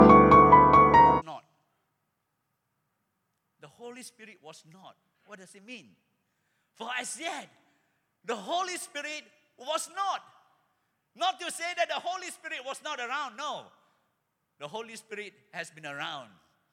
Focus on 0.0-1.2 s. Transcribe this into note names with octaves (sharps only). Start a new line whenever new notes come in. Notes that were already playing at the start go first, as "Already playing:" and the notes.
Already playing: D2 D3 G3 B3 E4 D6
C#6
C#6
B5
C#6
A#5